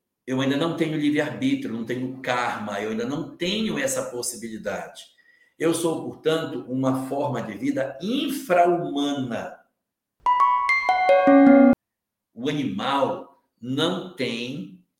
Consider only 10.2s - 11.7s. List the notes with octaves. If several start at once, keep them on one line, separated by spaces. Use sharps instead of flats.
B5
C#6
C7
F#5
C#5
C#4
B3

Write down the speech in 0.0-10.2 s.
eu ainda não tenho livre-arbítrio, não tenho karma, eu ainda não tenho essa possibilidade. Eu sou, portanto, uma forma de vida infra-humana.